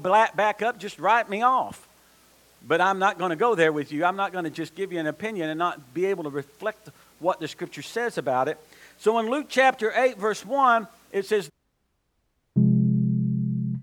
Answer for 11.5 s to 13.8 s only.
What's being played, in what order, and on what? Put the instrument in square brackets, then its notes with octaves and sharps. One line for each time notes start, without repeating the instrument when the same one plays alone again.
[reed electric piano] C3 F3 G#3